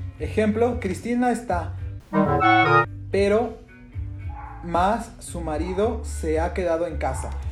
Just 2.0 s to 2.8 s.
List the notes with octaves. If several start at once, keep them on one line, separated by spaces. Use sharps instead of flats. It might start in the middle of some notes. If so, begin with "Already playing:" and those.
D#3 G3 G#3 D#4
E2 A2 D3
A2 F#5 C#6 E6
A#2 D3 A#4 D#6